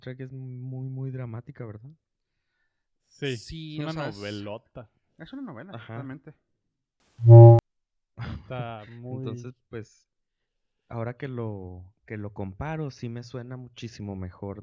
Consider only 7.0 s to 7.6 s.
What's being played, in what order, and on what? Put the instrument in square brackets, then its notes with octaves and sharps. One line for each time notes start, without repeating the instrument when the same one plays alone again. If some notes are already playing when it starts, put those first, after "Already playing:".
[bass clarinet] A#2